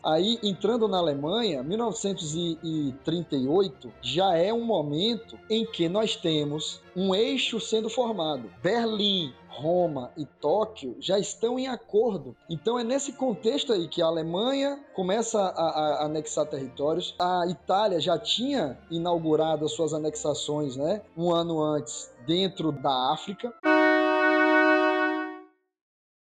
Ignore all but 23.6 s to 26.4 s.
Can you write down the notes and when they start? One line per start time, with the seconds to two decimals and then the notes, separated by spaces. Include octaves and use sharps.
23.66 D#4 F#4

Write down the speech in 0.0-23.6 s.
Aí, entrando na Alemanha, 1938 já é um momento em que nós temos um eixo sendo formado. Berlim, Roma e Tóquio já estão em acordo. Então é nesse contexto aí que a Alemanha começa a, a, anexar territórios. A Itália já tinha inaugurado as suas anexações, né, um ano antes dentro da África,